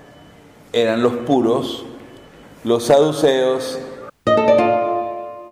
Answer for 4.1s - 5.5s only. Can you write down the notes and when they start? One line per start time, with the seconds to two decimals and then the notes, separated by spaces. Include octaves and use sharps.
4.27 D#5
4.37 A4
4.48 D5
4.58 F4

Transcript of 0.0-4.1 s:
eran los puros, los saduceos